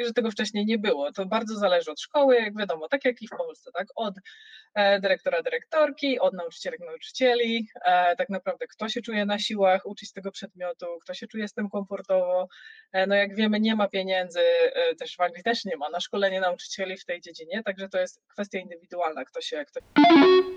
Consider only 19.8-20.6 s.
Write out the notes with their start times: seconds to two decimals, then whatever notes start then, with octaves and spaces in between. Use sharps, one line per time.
19.98 D4
20.04 F5
20.10 E4
20.16 C#4
20.22 F#4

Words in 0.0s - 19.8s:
że tego wcześniej nie było. To bardzo zależy od szkoły, jak wiadomo, tak jak i w Polsce, tak, od dyrektora, dyrektorki, od nauczycielek, nauczycieli, tak naprawdę kto się czuje na siłach uczyć tego przedmiotu, kto się czuje z tym komfortowo. E, no jak wiemy, nie ma pieniędzy, e, też w Anglii też nie ma na szkolenie nauczycieli w tej dziedzinie, także to jest kwestia indywidualna, kto się, kto